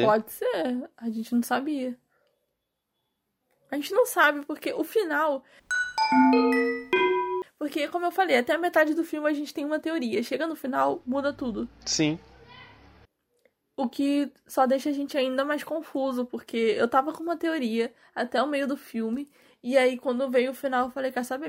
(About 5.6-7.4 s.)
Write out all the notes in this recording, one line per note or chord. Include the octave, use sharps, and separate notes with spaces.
F#6
A5
C4
A#4
B6
F#4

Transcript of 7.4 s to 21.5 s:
Porque, como eu falei, até a metade do filme a gente tem uma teoria. Chega no final, muda tudo. Sim. O que só deixa a gente ainda mais confuso, porque eu tava com uma teoria até o meio do filme. E aí, quando veio o final, eu falei, quer saber?